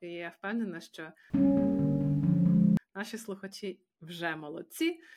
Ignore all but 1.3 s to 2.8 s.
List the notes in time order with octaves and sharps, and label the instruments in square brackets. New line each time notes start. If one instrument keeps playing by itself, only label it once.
[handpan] G3 C#4
A#3
D3
D3
F3
G#3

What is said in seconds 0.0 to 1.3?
І я впевнена, що